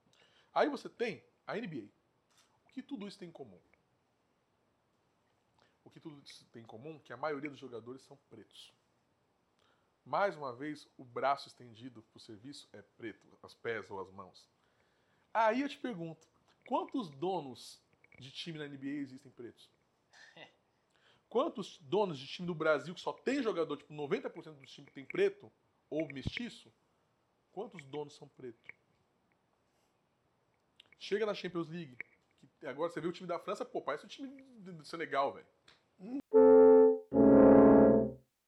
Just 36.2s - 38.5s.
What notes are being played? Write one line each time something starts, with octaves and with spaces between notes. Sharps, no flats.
C4 A4
C#2 G#2 C3 A3 C#4